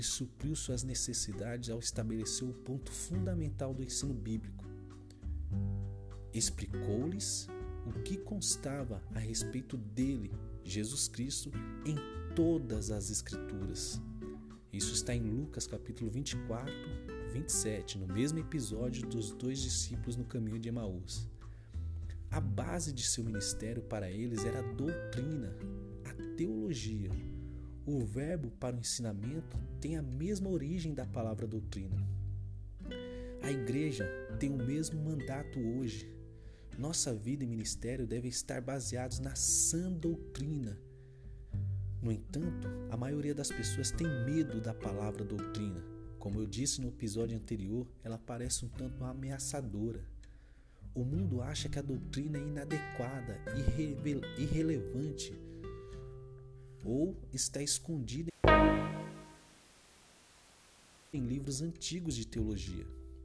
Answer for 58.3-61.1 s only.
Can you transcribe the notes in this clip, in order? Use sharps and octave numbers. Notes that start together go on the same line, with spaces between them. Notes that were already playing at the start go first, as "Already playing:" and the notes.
G#1 D#4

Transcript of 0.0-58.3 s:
supriu suas necessidades ao estabelecer o ponto fundamental do ensino bíblico. Explicou-lhes o que constava a respeito dele, Jesus Cristo, em todas as Escrituras. Isso está em Lucas capítulo 24, 27, no mesmo episódio dos dois discípulos no caminho de Emaús. A base de seu ministério para eles era a doutrina, a teologia. O verbo para o ensinamento tem a mesma origem da palavra doutrina. A igreja tem o mesmo mandato hoje. Nossa vida e ministério devem estar baseados na sã doutrina no entanto, a maioria das pessoas tem medo da palavra doutrina. Como eu disse no episódio anterior, ela parece um tanto ameaçadora. O mundo acha que a doutrina é inadequada, irrelevante ou está escondida